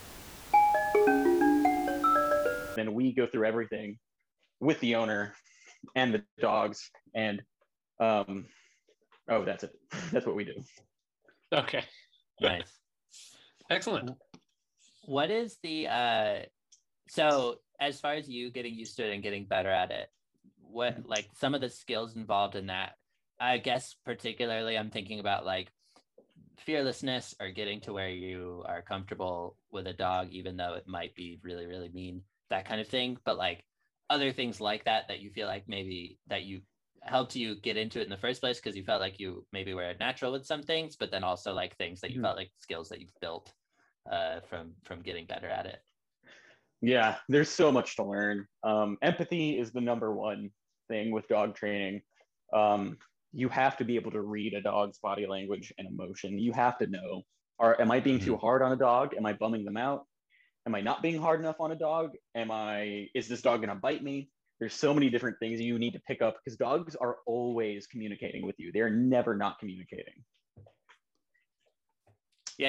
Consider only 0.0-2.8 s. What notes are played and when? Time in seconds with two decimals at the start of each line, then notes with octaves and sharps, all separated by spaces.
0.54 G#5
0.74 D#5
0.95 G#4
1.07 C#4
1.25 F4
1.41 D4
1.65 F#5
1.88 C#5
2.04 E6
2.16 D5
2.31 D5
2.45 B4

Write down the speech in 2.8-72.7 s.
then we go through everything with the owner and the dogs. And um, oh, that's it. That's what we do. Okay. Nice. Excellent. What is the uh so as far as you getting used to it and getting better at it, what like some of the skills involved in that? I guess particularly I'm thinking about like fearlessness or getting to where you are comfortable with a dog even though it might be really really mean that kind of thing but like other things like that that you feel like maybe that you helped you get into it in the first place because you felt like you maybe were natural with some things but then also like things that you Mhm. felt like skills that you've built uh, from from getting better at it Yeah, there's so much to learn. Um, empathy is the number one thing with dog training. Um, you have to be able to read a dog's body language and emotion. You have to know, are am I being too hard on a dog? Am I bumming them out? Am I not being hard enough on a dog? Am I is this dog going to bite me? There's so many different things you need to pick up because dogs are always communicating with you. They're never not communicating. Yeah